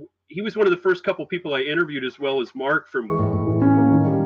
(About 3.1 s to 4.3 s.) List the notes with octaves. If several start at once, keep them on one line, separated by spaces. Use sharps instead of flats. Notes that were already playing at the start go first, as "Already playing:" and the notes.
Already playing: E3 G#3 C#6
A2
A2
E3
C#4
A#3
D#3
G3